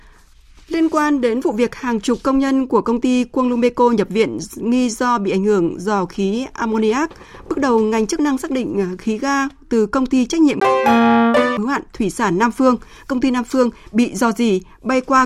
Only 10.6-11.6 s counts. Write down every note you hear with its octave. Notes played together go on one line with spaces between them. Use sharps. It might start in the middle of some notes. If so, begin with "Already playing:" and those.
G4 C5
A#3 G#5
B3 D5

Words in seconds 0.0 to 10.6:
Liên quan đến vụ việc hàng chục công nhân của công ty Quang Lumeco nhập viện nghi do bị ảnh hưởng do khí ammoniac, bước đầu ngành chức năng xác định à, khí ga từ công ty trách nhiệm